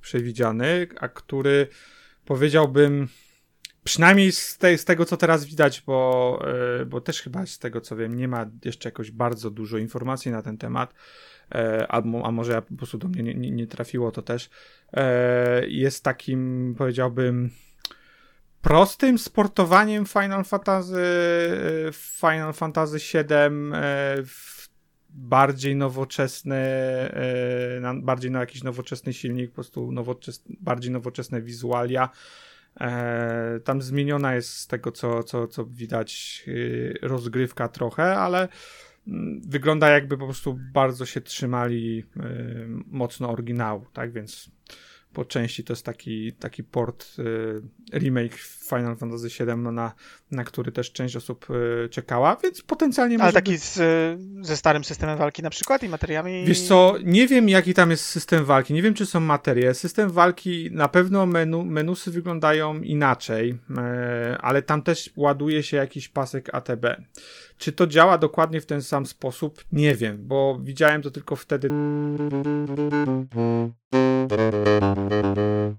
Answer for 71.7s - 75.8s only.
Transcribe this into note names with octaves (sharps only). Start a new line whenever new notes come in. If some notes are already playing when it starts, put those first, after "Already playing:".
Already playing: D3
D3
C#3
D3
C#3
D3
D3
C3
A#2
C3
G#2
A2
G#2
G#2
G2
G2
G#2
G2
G#2